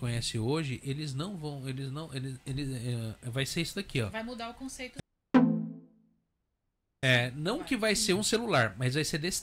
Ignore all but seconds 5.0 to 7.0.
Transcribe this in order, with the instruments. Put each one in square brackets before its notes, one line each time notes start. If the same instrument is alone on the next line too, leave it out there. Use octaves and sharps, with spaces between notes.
[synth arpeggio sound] E3 A3 B3 C4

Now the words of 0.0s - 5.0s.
conhece hoje, eles não vão, eles não, eles, eles é, vai ser isso daqui, ó. Vai mudar o conceito.